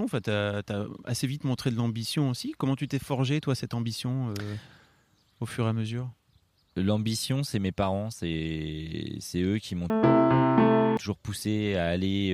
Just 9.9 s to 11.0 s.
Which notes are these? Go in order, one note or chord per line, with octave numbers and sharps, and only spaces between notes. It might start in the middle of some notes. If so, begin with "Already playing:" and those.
Already playing: A3
C3 E4
C3
A3